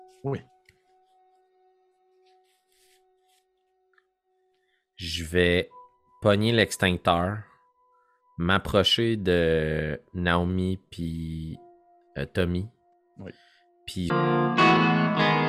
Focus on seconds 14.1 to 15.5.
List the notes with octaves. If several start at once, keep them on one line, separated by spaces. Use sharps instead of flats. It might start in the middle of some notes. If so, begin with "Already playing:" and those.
Already playing: D3 F3 A#3
A2 E3 G#3 B3 F#4
D#3 G#3 B3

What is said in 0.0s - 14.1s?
Oui. Je vais pogner l'extincteur, m'approcher de Naomi puis euh, Tommy. Oui. Puis